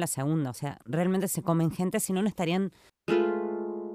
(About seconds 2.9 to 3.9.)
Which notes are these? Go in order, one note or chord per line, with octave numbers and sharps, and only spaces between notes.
G#3 A3 F4 B4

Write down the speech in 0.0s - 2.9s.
la segunda. O sea, realmente se comen gente, si no, no estarían